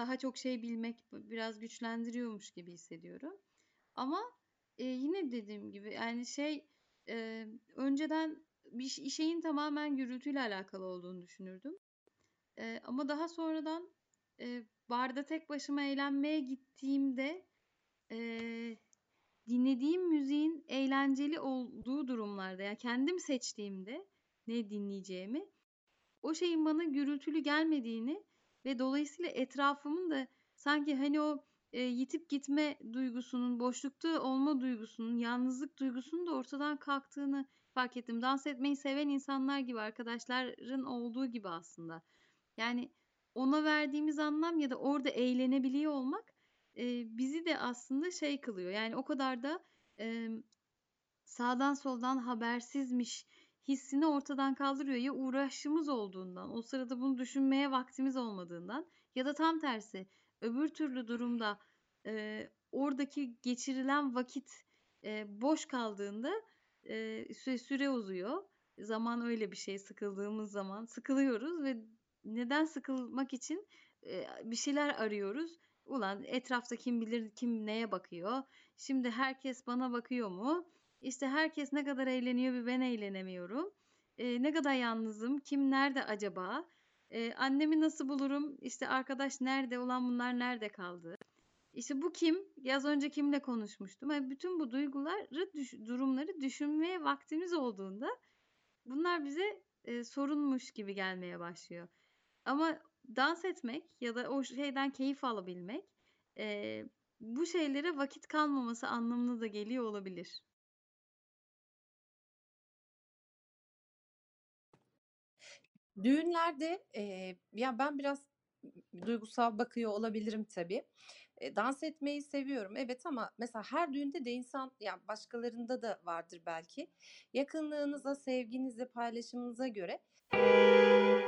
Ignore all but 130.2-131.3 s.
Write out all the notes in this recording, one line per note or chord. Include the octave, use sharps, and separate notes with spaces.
G#3 G4 G#4 A#4 B4